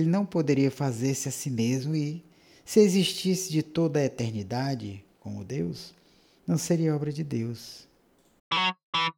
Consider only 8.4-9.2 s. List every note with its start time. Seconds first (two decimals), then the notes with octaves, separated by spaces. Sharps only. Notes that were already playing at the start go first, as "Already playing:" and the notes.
8.52 E3
8.56 F#3
8.94 E3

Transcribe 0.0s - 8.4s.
não poderia fazer-se a si mesmo e, se existisse de toda a eternidade como Deus, não seria obra de Deus